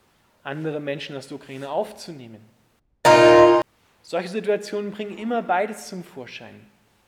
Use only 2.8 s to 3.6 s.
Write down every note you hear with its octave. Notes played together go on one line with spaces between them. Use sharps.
A#2 D#4 F4